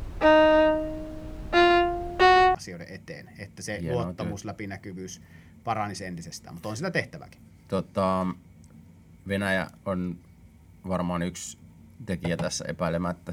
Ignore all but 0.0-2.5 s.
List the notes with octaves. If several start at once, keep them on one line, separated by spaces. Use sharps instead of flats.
D#4
F4
F#4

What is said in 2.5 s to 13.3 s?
asioiden eteen, että se Hienoa luottamus, läpinäkyvyys paranisi entisestään, mutta on sitä tehtäväkin. Tota, Venäjä on varmaan yksi tekijä tässä epäilemättä.